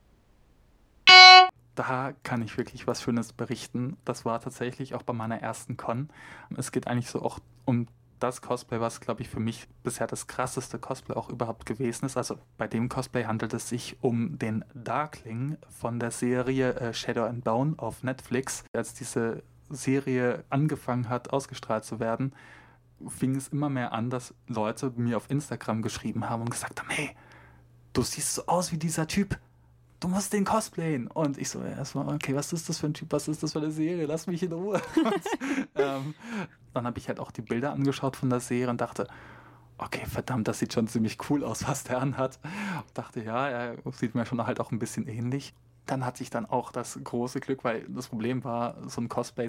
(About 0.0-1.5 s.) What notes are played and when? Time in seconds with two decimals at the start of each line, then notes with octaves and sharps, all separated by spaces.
1.09 F#4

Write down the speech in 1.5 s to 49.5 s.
Da kann ich wirklich was Schönes berichten. Das war tatsächlich auch bei meiner ersten Con. Es geht eigentlich so auch um das Cosplay, was, glaube ich, für mich bisher das krasseste Cosplay auch überhaupt gewesen ist. Also bei dem Cosplay handelt es sich um den Darkling von der Serie äh, Shadow and Bone auf Netflix. Als diese Serie angefangen hat, ausgestrahlt zu werden, fing es immer mehr an, dass Leute mir auf Instagram geschrieben haben und gesagt haben, hey, du siehst so aus wie dieser Typ. Du musst den cosplayen. Und ich so erstmal, okay, was ist das für ein Typ? Was ist das für eine Serie? Lass mich in Ruhe. und, ähm, dann habe ich halt auch die Bilder angeschaut von der Serie und dachte, okay, verdammt, das sieht schon ziemlich cool aus, was der anhat. Und dachte, ja, er sieht mir schon halt auch ein bisschen ähnlich dann hatte ich dann auch das große Glück, weil das Problem war, so ein Cosplay